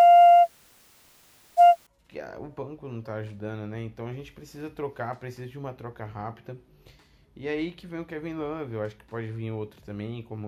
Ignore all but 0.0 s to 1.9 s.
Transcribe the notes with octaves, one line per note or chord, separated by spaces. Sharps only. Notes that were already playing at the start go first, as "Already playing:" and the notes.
Already playing: F5
F5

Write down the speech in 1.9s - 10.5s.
o banco não tá ajudando, né? Então a gente precisa trocar, precisa de uma troca rápida. E aí que vem o Kevin Love, eu acho que pode vir outro também, como